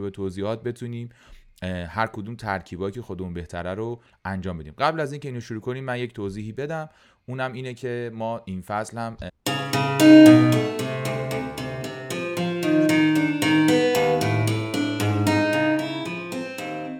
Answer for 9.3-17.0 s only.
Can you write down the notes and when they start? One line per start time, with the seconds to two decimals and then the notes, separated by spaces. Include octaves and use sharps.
9.46 C#3
9.73 C#3
10.00 D#4
10.26 B2
10.52 A3
10.79 C3
11.05 D2
11.31 D2
11.58 C3
11.84 C3
12.10 F3
12.37 F3
12.63 D#3
12.89 D#3
13.15 D4
13.42 D#3
13.68 B3
13.95 D#2
14.21 A2
14.47 A2
14.74 D4
15.00 G#2
15.27 D#4
15.53 C#3
15.79 E4
16.05 F3
16.32 C4
16.58 D#2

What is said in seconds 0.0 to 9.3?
به توضیحات بتونیم هر کدوم ترکیبایی که خودمون بهتره رو انجام بدیم. قبل از اینکه اینو شروع کنیم من یک توضیحی بدم. اونم اینه که ما این فصل هم